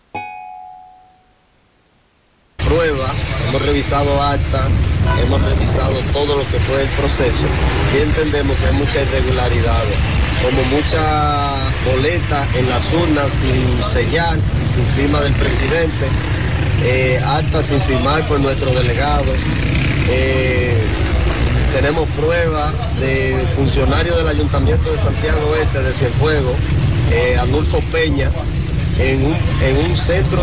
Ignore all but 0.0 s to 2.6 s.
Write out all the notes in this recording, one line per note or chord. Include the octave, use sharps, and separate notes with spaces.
F#5 G#5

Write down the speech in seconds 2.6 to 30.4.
pruebas, hemos revisado actas, hemos revisado todo lo que fue el proceso y entendemos que hay muchas irregularidades, como mucha boleta en las urnas sin sellar sin firma del presidente, eh, sin firmar por nuestro delegado. eh, tenemos pruebas de funcionarios del Ayuntamiento de Santiago Este de Cienfuegos, eh, Peña, en un, en un centro